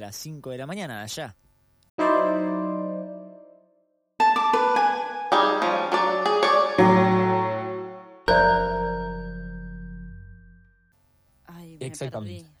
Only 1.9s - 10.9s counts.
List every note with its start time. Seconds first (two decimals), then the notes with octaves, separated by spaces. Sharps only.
1.98 F#3 D#4 E4 C5 D5
4.20 A5
4.36 D6
4.53 B4
4.76 G#5
5.32 G3 D#4 G#4
5.62 F3 C#4
5.92 F#3 D4 D5
6.26 G#4
6.43 C#5 D5
6.78 A2 F#3
8.28 F#1 F3 C#4 A#4 C5 D5 E5 G6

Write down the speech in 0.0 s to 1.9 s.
a las 5 de la mañana allá.